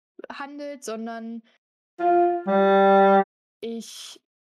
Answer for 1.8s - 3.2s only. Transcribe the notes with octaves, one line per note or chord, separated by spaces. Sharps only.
F4
G3